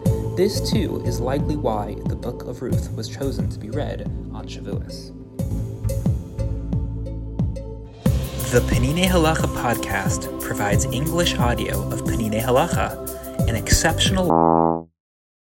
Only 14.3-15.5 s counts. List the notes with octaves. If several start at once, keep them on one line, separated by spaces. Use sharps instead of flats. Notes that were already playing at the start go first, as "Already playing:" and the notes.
Already playing: E2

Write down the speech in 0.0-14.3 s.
This, too, is likely why the Book of Ruth was chosen to be read on Shavuos. The Peninei Halacha podcast provides English audio of Peninei Halacha, an exceptional